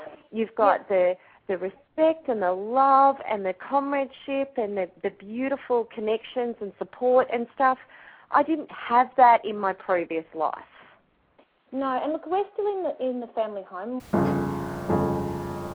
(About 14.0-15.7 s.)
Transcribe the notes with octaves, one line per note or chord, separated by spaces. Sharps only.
G1 F2 C#3
G1 F2 C#3